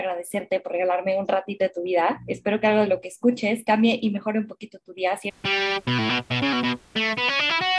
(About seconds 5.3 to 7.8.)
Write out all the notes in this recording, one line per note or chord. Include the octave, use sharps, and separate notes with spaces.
G3
B2
A2
B2
B2
C#3
B2
B2
A3
B3
C#4
D4
E4
F#4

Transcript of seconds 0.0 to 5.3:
agradecerte por regalarme un ratito de tu vida, espero que algo de lo que escuches cambie y mejore un poquito tu día, si